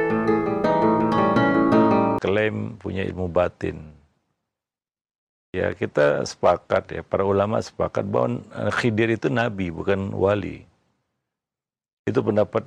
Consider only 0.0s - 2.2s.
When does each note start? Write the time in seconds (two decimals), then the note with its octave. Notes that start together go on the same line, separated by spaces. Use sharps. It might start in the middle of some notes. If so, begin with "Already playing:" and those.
Already playing: E3 A4
0.10 A2
0.27 A2 G#4
0.46 G3
0.64 E3 D#4
0.82 A2
1.00 A2
1.12 C#4
1.18 G3
1.36 E3 C#4
1.54 A2
1.72 A2 D#4
1.91 G3